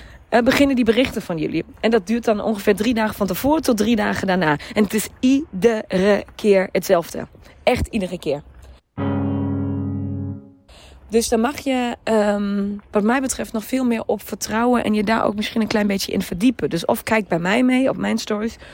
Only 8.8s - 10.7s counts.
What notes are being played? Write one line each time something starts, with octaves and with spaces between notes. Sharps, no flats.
G2 C#3 G#3 C#4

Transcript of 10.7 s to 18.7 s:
Dus dan mag je, um, wat mij betreft, nog veel meer op vertrouwen. En je daar ook misschien een klein beetje in verdiepen. Dus of kijk bij mij mee op mijn stories.